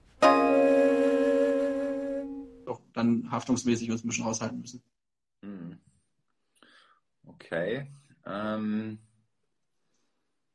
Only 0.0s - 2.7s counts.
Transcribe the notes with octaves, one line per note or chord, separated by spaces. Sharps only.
C#3 C4 C#4 F4 A#4 C#5 D#5